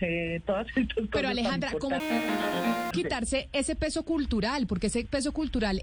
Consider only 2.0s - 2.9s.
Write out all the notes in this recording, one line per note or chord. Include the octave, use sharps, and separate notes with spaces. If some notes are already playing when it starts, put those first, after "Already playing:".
Already playing: D#4
A#2 A#3
G#2 G#3 F4
G#2 G#3
F2 F3
A#2 A#3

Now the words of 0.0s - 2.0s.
se, todas estas cosas. Pero Alejandra, ¿cómo